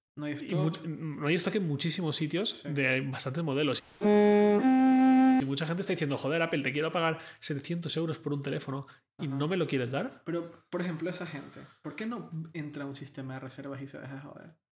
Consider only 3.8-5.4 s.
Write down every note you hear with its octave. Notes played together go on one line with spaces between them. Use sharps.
G#3
C4